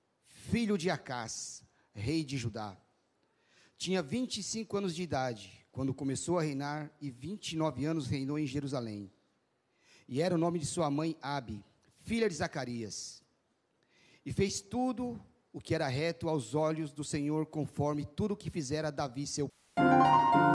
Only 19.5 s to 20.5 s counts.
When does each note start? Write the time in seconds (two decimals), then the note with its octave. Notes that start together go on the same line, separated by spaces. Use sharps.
19.77 F2 D3 F3 F5
19.91 G5
20.00 C6
20.05 A#5
20.13 C6
20.19 A#5
20.32 D3 F3 F5